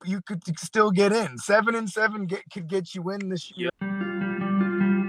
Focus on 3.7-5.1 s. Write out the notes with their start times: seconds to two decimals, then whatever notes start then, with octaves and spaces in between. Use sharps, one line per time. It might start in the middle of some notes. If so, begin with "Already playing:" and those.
3.81 G3
4.01 F4
4.21 G3
4.41 G3
4.61 F4
4.81 G3